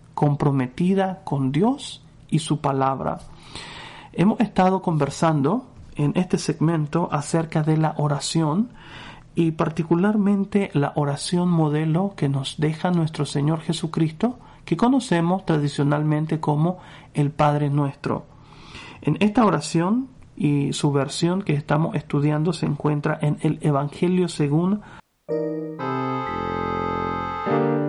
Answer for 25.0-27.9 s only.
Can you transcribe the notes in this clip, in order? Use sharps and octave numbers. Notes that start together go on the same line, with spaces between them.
E3 D#4 A#4 D5
C3 G#4 A4 C5 B5 D#6 E6
F1 B6
D3 G3 A#3